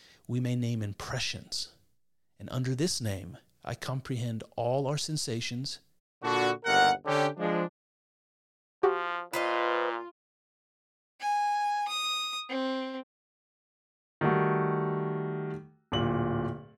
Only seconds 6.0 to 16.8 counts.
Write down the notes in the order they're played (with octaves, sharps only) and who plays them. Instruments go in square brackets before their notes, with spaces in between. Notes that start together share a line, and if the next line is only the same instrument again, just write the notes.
[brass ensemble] A#2 D3 D4 F#4
G1 D#2 A#4 F#5
D3 C#4 G4
F3 G#3 D4
[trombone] F3 [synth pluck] F#4 G4
[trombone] A#2 [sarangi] F4 [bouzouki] B4 C5 D#5
[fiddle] G#5
D#6
C4
[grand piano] D#3 G3 A3 F#4
D1 A#2 F#7